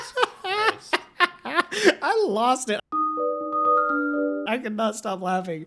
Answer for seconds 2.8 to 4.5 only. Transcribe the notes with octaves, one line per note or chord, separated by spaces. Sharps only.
D#4 D#6
B4 D5
D#4
D#6
B4 D5 D#6
F6
D4 F6
G4 B4 D5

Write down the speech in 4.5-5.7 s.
I could not stop laughing.